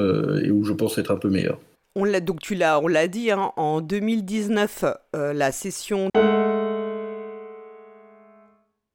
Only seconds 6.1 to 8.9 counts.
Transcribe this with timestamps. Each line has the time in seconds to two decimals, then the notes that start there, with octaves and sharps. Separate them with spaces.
6.14 G#3 A3 F#5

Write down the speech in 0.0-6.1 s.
euh, et où je pense être un peu meilleur. On l'a donc tu l'as on l'a dit hein, en 2019 la session